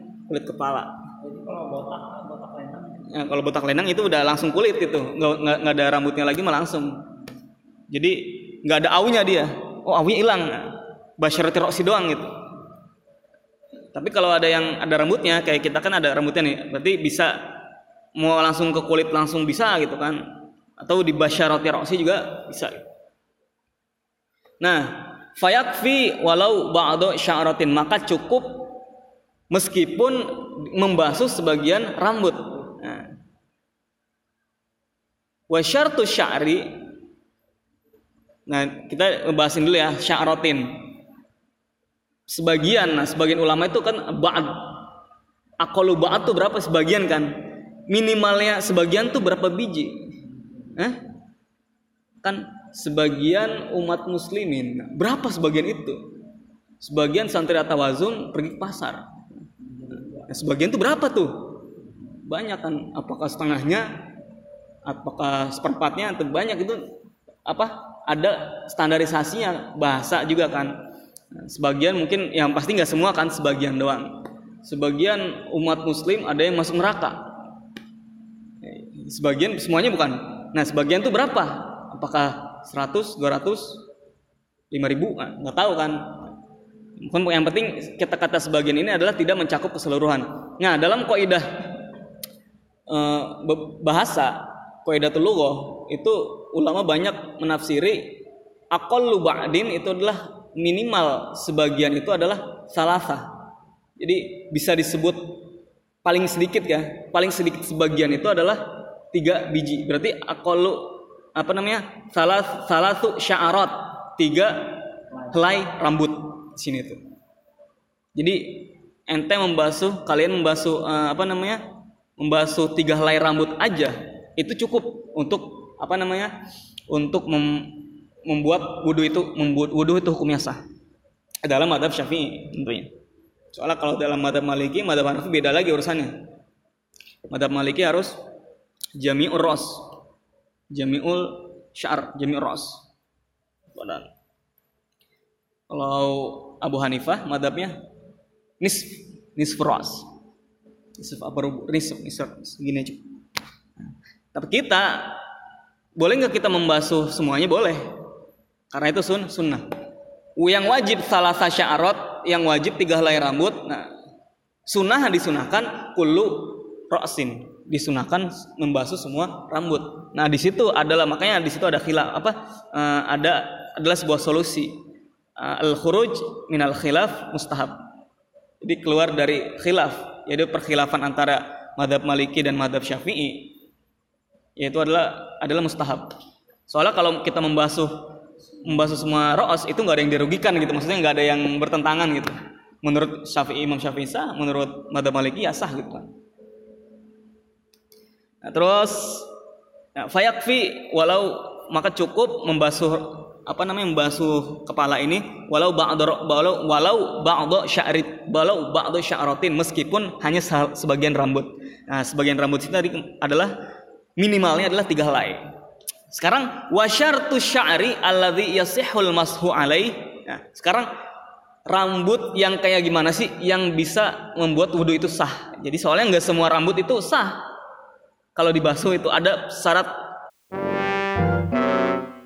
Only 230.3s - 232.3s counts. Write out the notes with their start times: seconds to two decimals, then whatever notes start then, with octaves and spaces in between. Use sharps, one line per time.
230.53 F#1 G2 G3
231.16 F#2 A#2 E3 B4 F5
231.52 F#2 C3 B3 C#5 E5